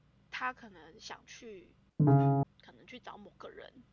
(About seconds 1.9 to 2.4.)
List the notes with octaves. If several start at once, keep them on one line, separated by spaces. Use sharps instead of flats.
D3
C#3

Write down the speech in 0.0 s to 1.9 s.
他可能想去，